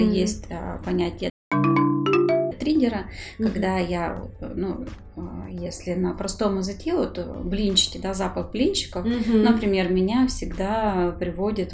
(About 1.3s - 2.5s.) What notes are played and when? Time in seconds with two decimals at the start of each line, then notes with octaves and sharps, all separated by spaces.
1.52 C#3 G3 D4
1.64 E4
1.77 D4
2.06 G4
2.13 F4
2.29 E5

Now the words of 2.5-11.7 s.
триггера, Мгм. когда я, ну, а, если на простом языке, вот блинчики, да, запах блинчиков, Мгм. например, меня всегда приводит